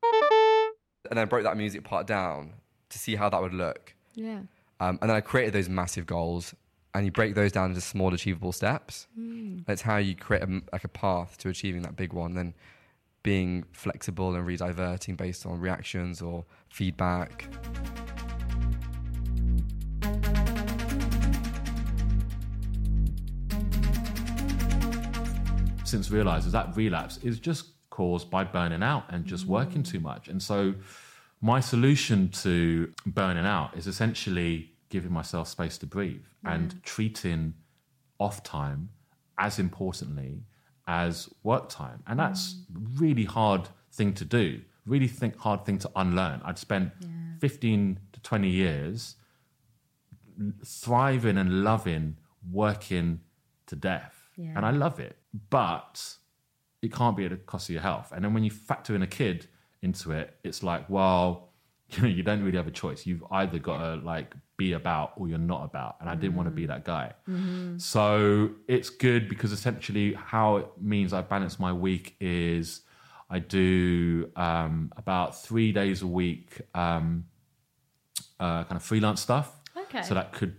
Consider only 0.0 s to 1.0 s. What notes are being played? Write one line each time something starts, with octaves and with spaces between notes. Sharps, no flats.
A#4
A4
D5
A4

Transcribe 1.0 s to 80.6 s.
and I broke that music part down to see how that would look. yeah Um, and then I created those massive goals, and you break those down into small, achievable steps. Mm. That's how you create a, like a path to achieving that big one. Then being flexible and rediverting based on reactions or feedback. since realized is that relapse is just caused by burning out and just working too much. And so my solution to burning out is essentially giving myself space to breathe and mm. treating off time as importantly as work time. And that's really hard thing to do, really think hard thing to unlearn. I'd spent 15 to 20 years thriving and loving working to death. Yeah. And I love it. But it can't be at the cost of your health. And then when you factor in a kid into it, it's like, well, you know, you don't really have a choice. You've either got to like be about or you're not about. And I didn't want to be that guy. So it's good because essentially how it means I balance my week is I do um, about three days a week um, uh, kind of freelance stuff. Okay. So that could